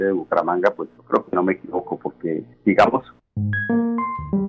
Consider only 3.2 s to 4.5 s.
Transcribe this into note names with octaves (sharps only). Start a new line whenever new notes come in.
G#2
G#6
A#3
C6
D2
G3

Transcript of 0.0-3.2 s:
de Bucaramanga pues yo creo que no me equivoco porque digamos